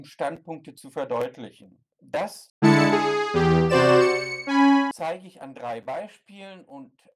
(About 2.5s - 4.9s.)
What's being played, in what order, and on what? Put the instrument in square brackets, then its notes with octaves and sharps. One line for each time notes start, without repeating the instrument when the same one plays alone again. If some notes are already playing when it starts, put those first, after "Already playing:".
[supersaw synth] D3 G#3 E4 A5 C#7
G#4
E2 G4
C3 F#4 C5 D5 E7
C#7
C#4 G#5 B5